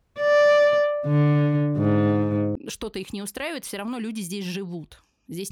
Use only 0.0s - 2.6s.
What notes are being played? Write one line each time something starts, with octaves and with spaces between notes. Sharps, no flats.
D5
D3
G#2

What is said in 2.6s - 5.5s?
что-то их не устраивает, все равно люди здесь живут. Здесь